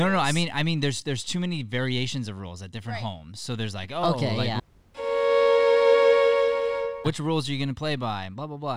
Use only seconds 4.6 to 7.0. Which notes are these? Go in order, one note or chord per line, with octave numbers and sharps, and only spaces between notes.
A#4 C#5